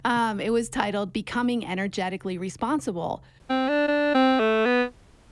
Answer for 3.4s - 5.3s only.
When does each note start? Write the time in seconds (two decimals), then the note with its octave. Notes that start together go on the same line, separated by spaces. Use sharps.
3.50 C4
3.69 D4
3.88 D4
4.14 C4
4.40 A3
4.65 B3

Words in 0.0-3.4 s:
Um, it was titled Becoming Energetically Responsible.